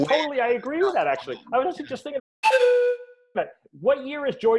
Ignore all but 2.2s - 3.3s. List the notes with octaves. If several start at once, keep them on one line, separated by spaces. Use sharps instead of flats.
A5
C5
B4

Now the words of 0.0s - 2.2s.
totally. I agree with that. Actually, I was just thinking